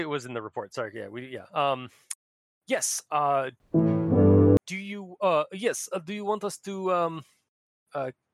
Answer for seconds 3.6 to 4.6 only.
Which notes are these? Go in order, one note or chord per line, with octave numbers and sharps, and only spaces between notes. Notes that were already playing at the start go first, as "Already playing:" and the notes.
A2 E3
G2 B3 D4 A4